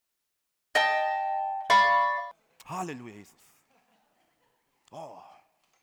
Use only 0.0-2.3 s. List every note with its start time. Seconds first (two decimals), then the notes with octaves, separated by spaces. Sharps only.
0.75 D#5 G5 A5
1.70 D5 F5 B5 C#6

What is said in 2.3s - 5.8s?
Halleluja, Jesus. Oh,